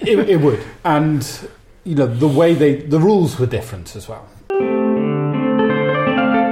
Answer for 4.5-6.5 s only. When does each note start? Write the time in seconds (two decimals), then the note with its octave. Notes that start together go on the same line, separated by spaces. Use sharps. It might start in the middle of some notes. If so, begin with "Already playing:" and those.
Already playing: G4
4.60 A3 C4
4.96 D3
5.34 A3 C4
5.59 A4
5.69 D3 C5
5.89 C5
5.95 D5
6.07 A3 C4
6.18 F5
6.34 A4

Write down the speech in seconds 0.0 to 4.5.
it, it would, and you know the way they the rules were different as well,